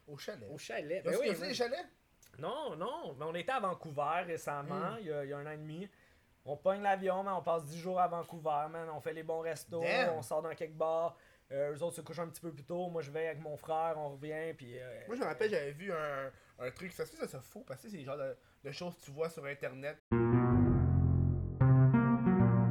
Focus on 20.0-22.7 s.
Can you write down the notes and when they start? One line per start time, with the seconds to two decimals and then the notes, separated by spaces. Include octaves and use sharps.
20.12 A#2
20.33 B2
20.52 G1
20.66 F1
21.61 C3
21.94 A#3
22.26 F#3
22.40 A#2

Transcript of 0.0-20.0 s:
Au chalet. Au chalet. Ben oui, oui, les chalets? Non, non, mais on était à Vancouver récemment, Mm. il y, a, il y a un an et demi. On pogne l'avion, man, on passe 10 jours à Vancouver, man, on fait les bons restos, Damn. on sort dans quelques bars. Euh, eux autres se couchent un petit peu plus tôt, moi je vais avec mon frère, on revient puis euh, Moi, je me rappelle, j'avais vu un, un truc. Ça se fait, ça, c'est faux. Parce que c'est le genre de, de choses que tu vois sur Internet.